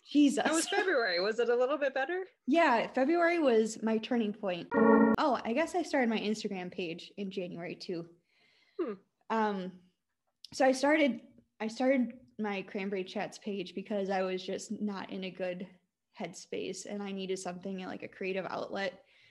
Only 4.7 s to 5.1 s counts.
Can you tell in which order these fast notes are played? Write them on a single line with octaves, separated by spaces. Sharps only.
A#4 C#4 A3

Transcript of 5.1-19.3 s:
Oh, I guess I started my Instagram page in January too. Hmm. Um, so I started I started my cranberry chats page because I was just not in a good headspace and I needed something like a creative outlet